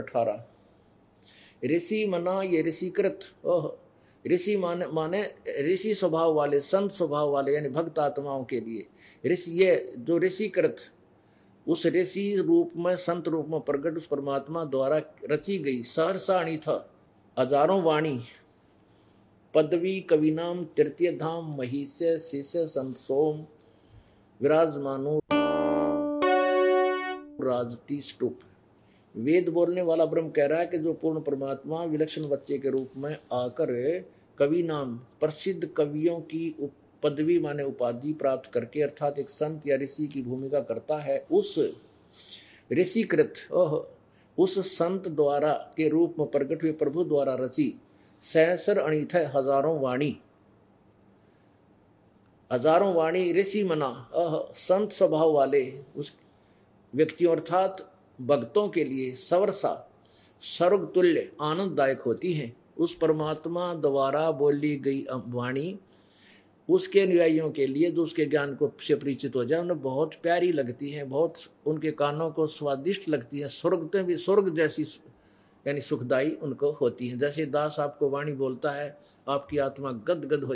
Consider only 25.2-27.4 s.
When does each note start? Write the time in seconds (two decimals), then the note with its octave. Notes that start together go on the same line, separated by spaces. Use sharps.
25.31 D#2 D4
26.22 F#4 C#5